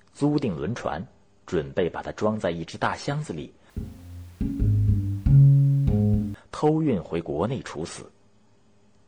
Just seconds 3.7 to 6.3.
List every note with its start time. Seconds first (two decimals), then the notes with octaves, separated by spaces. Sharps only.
3.77 F2
4.41 C#4
4.60 G#1
4.88 G2
5.26 C#3
5.87 G#2
6.13 G2